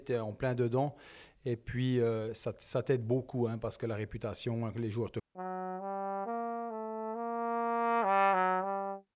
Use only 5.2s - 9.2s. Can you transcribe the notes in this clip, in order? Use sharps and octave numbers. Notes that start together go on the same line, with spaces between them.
F#3
G3
A#3
A3
A#3
G3
F#3
G3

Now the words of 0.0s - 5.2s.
tu es en plein dedans, et puis euh, ça, t'aide beaucoup, hein, parce que la réputation, que les joueurs te